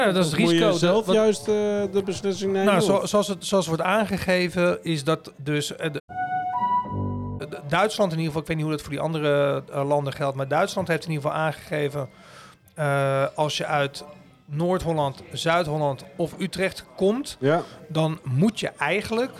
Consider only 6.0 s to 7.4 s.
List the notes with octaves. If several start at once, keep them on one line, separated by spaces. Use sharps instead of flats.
F#5
B5
G1